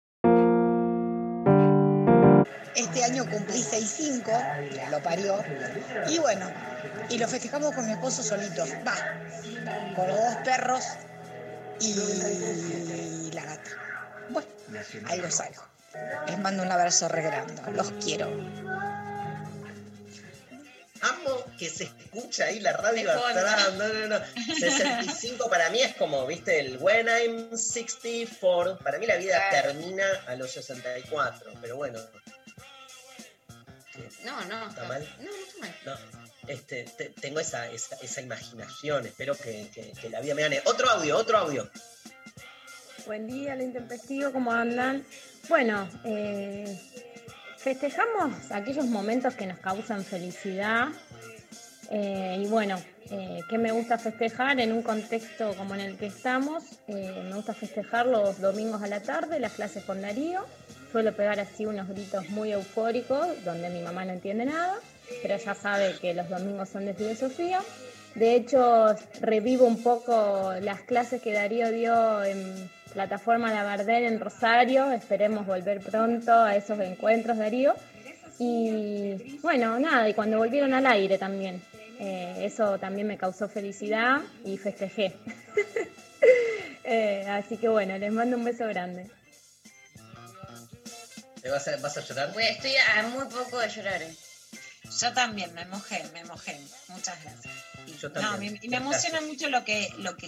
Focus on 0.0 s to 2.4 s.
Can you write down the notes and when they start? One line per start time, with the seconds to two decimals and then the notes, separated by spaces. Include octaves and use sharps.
0.24 F3 A#3
1.46 D3 G3
2.07 F3 A#3
2.23 D3 G3